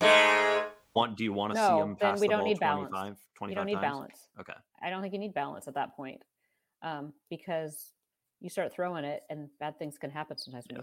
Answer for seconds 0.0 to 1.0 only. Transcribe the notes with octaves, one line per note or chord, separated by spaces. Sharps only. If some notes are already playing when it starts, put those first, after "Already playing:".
G#2 G#3 A3